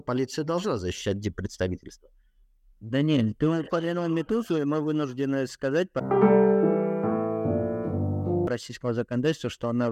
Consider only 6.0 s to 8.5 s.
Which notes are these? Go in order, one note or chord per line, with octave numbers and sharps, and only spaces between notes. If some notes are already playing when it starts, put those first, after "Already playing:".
Already playing: C2
G4
G3 A4
E3
A2
A#1
G1
F3